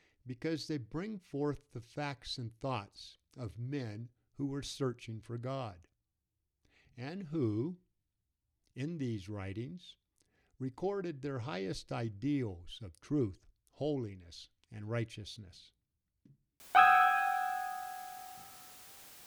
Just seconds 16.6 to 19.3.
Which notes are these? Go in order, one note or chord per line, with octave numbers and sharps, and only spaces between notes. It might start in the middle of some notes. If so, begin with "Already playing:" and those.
F#5 G5 D#6 E6 G#6